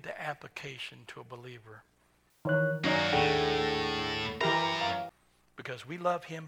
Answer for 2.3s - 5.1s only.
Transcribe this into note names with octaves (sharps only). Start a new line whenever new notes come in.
D#3 E3 C#5 F#6
F#3 A#3 C#4 D#4 F#4 D5 C#6 A#6
D#2 A2 D4 G#4 A4 F#5 G5
F#2 E3 G4 A#4 E5 A#5 B5
F5